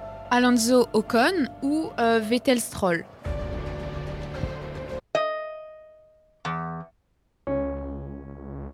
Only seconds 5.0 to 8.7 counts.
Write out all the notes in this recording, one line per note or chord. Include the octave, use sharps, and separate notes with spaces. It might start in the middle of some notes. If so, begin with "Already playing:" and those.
D#5
E2
C#2 C#4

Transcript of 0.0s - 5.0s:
Alonso Ocon ou euh, Vettel Stroll?